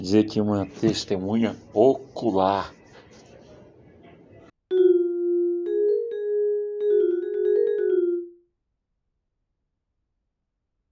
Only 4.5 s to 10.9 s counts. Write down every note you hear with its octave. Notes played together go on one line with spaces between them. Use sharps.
F#4
F4
G#4
A#4
G#4
G#4
F#4
F4
F#4
G#4
F#4
G#4
A#4
G#4
F#4
F4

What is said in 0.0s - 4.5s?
dizer que uma testemunha ocular